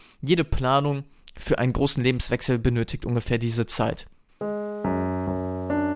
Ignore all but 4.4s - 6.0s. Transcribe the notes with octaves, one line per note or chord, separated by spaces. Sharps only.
G#3
F#2
F#2
D4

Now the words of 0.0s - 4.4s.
jede Planung für einen großen Lebenswechsel benötigt ungefähr diese Zeit.